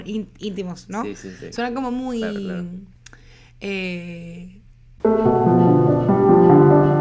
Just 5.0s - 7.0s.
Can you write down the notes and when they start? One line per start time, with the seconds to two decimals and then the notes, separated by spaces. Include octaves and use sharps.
5.05 A3
5.25 B2
5.46 F3
5.67 D3
5.88 D4
6.09 G3
6.29 F3
6.50 D3
6.71 D4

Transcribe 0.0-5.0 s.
ín- íntimos, ¿no? Sí, sí, sí. Suena como muy... Claro, claro. eh,